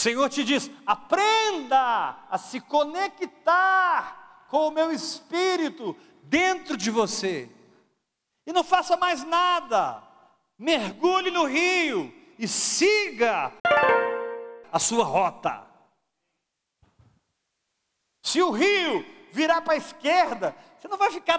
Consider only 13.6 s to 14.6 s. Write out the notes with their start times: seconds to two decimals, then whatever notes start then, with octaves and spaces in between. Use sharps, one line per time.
13.65 F5
13.71 D5
13.77 A5
13.83 C5
13.89 A#4